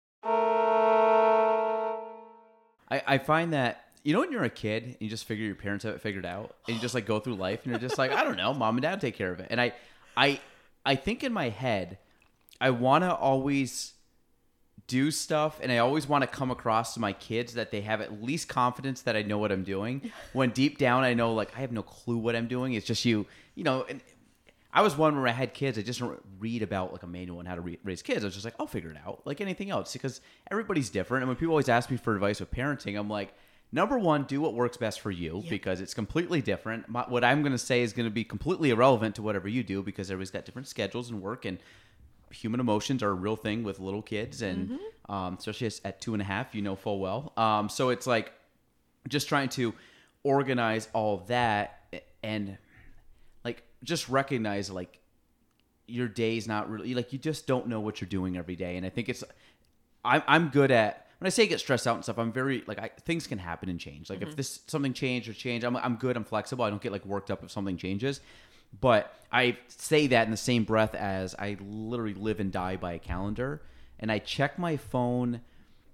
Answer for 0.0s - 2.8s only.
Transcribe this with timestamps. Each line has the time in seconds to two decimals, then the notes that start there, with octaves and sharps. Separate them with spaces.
0.24 A3 A#4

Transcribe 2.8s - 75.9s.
I, I find that you know when you're a kid and you just figure your parents have it figured out and you just like go through life and you're just like I don't know mom and dad take care of it and I I I think in my head I want to always do stuff and I always want to come across to my kids that they have at least confidence that I know what I'm doing when deep down I know like I have no clue what I'm doing it's just you you know and I was one where I had kids. I just didn't read about like a manual on how to re- raise kids. I was just like, I'll figure it out, like anything else, because everybody's different. And when people always ask me for advice with parenting, I'm like, number one, do what works best for you because it's completely different. My, what I'm going to say is going to be completely irrelevant to whatever you do because everybody's got different schedules and work and human emotions are a real thing with little kids and um, especially at two and a half, you know full well. Um, so it's like just trying to organize all that and like just recognize like your day's not really like you just don't know what you're doing every day. And i think it's i'm, I'm good at when i say get stressed out and stuff i'm very like I, things can happen and change. Like if mm-hmm. this something changed or change I'm, I'm good i'm flexible. I don't get like worked up if something changes. But i say that in the same breath as i literally live and die by a calendar. And i check my phone